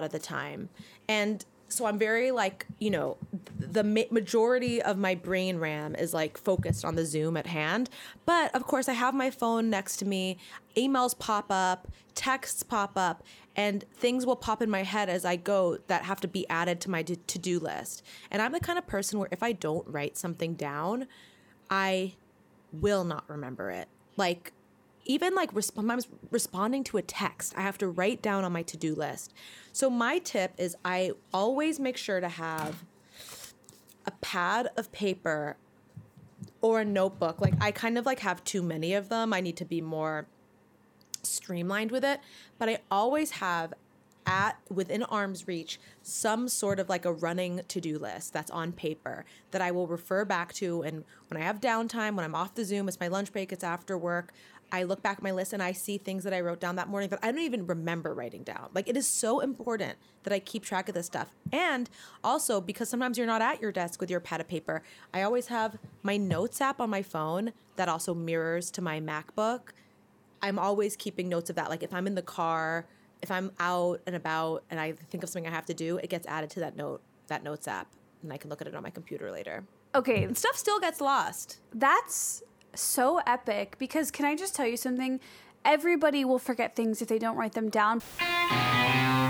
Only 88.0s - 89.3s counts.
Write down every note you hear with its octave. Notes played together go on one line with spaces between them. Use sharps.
F4
B2 G#4
B3
C3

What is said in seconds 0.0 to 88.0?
of the time. And so I'm very like, you know, the ma- majority of my brain RAM is like focused on the Zoom at hand. But of course, I have my phone next to me. Emails pop up, texts pop up, and things will pop in my head as I go that have to be added to my to do list. And I'm the kind of person where if I don't write something down, I will not remember it. Like even like resp- responding to a text, I have to write down on my to-do list. So my tip is I always make sure to have a pad of paper or a notebook. Like I kind of like have too many of them. I need to be more streamlined with it, but I always have at within arm's reach some sort of like a running to-do list that's on paper that I will refer back to and when I have downtime, when I'm off the Zoom, it's my lunch break, it's after work, I look back my list and I see things that I wrote down that morning that I don't even remember writing down. Like it is so important that I keep track of this stuff. And also because sometimes you're not at your desk with your pad of paper, I always have my notes app on my phone that also mirrors to my MacBook. I'm always keeping notes of that. Like if I'm in the car, if I'm out and about and I think of something I have to do, it gets added to that note that notes app and I can look at it on my computer later. Okay, And stuff still gets lost. that's so epic because can I just tell you something? Everybody will forget things if they don't write them down,